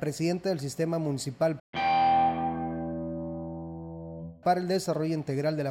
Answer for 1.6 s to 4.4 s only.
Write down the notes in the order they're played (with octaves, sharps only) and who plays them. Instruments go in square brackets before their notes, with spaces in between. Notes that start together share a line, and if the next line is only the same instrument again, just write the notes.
[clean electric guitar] E2 G5